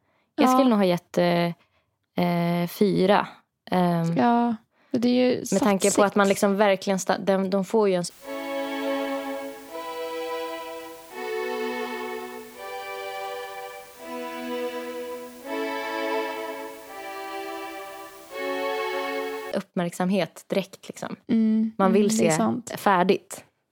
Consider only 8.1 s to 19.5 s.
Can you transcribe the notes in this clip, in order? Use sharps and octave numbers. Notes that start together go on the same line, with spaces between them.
C#4 E4 A4 C#5
E4 B4 E5 G5
B3 F#4 A4
G4 B4 D5 G5
B3 E4 B4
C#4 E4 A4
E4 G4 D5
C#4 F#4 A4 C#5